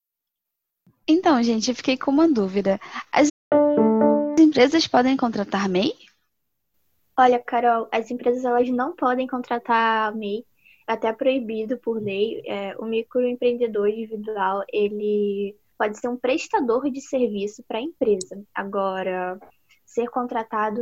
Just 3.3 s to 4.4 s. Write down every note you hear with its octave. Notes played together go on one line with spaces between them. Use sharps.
D4
A3
D4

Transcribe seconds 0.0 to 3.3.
Então, gente, eu fiquei com uma dúvida. As